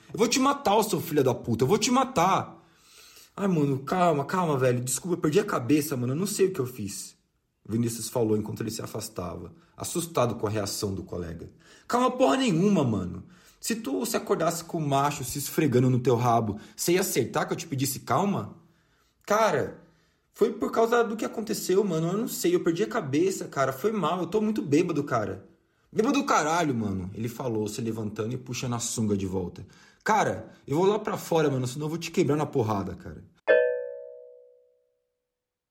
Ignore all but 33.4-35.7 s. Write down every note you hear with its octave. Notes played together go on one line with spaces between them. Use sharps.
B4 C#5 D#5 A5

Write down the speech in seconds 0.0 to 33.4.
Eu vou te matar, o seu filho da puta. Eu vou te matar. Ai, mano, calma, calma, velho. Desculpa, eu perdi a cabeça, mano. Eu não sei o que eu fiz. Vinícius falou enquanto ele se afastava, assustado com a reação do colega. Calma porra nenhuma, mano. Se tu se acordasse com o macho se esfregando no teu rabo, você ia acertar que eu te pedisse calma? Cara, foi por causa do que aconteceu, mano. Eu não sei, eu perdi a cabeça, cara. Foi mal, eu tô muito bêbado, cara. Bêbado do caralho, mano. Ele falou, se levantando e puxando a sunga de volta. Cara, eu vou lá pra fora, mano, senão eu vou te quebrar na porrada, cara.